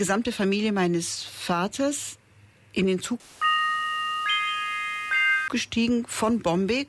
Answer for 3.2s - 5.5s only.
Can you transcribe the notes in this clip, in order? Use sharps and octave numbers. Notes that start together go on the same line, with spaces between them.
D#6 A#6 F7
G#6 C7 D#7 G7
G6 C7 F7